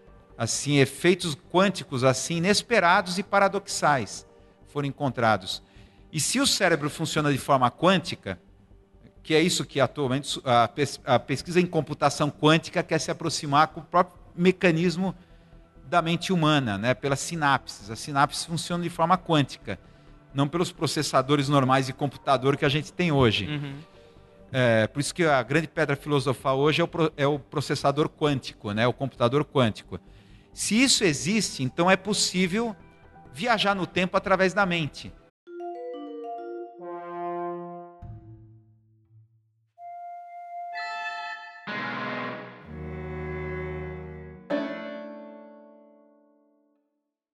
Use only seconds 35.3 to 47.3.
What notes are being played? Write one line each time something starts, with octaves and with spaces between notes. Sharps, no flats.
F4
F5
B4
D4
A#4
F5
F4
F3
A2 E4
F5
A5 E6 A6 B6
B1 G#3
D#2 F#3
A3 C#4 D4 E4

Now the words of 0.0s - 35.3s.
Assim, efeitos quânticos assim inesperados e paradoxais foram encontrados. E se o cérebro funciona de forma quântica, que é isso que atualmente a, pes- a pesquisa em computação quântica quer se aproximar com o próprio mecanismo da mente humana, né? pelas sinapses. As sinapses funcionam de forma quântica, não pelos processadores normais de computador que a gente tem hoje. Uhum. É, por isso que a grande pedra filosofal hoje é o, é o processador quântico, né? o computador quântico. Se isso existe, então é possível viajar no tempo através da mente.